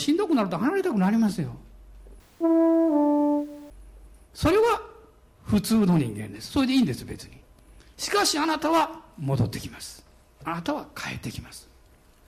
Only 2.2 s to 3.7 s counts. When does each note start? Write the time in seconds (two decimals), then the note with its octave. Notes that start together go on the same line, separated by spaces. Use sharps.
2.42 E4
2.91 D4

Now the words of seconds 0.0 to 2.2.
しんどくなると離れたくなりますよ。